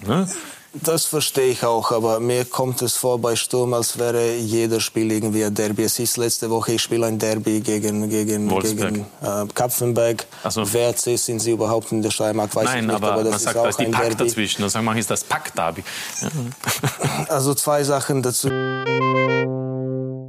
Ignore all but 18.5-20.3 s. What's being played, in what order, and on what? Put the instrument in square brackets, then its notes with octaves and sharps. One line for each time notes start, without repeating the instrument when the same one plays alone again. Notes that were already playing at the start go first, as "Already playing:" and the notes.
Already playing: [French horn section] C3 [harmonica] G4
[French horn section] C3 [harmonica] A#4
[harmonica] C5
C5
A#4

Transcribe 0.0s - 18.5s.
Ne? Das verstehe ich auch, aber mir kommt es vor bei Sturm, als wäre jeder Spiel irgendwie ein Derby. Es ist letzte Woche, ich spiele ein Derby gegen, gegen, gegen äh, Kapfenberg. So. WRC sind sie überhaupt in der Steiermark, weiß Nein, ich nicht, aber, aber das man ist sagt, auch da ist die ein Pack Derby. dazwischen. Dann sagen manche, ist das Pack-Derby. Ja. Also zwei Sachen dazu.